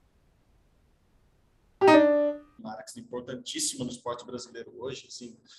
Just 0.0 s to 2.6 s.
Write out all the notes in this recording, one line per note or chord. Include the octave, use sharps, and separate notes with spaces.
G4
D#4
D4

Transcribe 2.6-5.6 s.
Marax, importantíssima no esporte brasileiro hoje, assim,